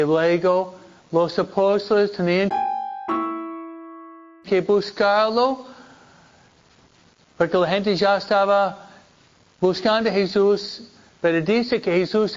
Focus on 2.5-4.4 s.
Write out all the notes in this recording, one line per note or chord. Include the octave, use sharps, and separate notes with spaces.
G5 G#5
E4 C#6 E6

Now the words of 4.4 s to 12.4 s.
que buscarlo porque la gente ya estaba buscando a Jesús, pero dice que Jesús